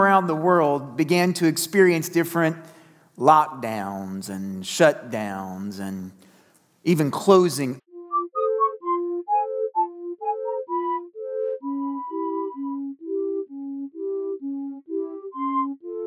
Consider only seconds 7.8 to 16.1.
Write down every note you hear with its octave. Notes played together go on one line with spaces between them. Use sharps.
F4
D6
A4 C5 D#6
C#6
F4 C6
A4 C5 G#5
F4 A5
A4 C5 G#5
A#5
F4 B5
A4 C5
C#4 B5
E4 G4
C#4
E4 G4
C#4
E4 G4
C#4
E4 G4
C#4 C6
F4 A4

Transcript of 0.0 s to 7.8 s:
around the world began to experience different lockdowns and shutdowns and even closing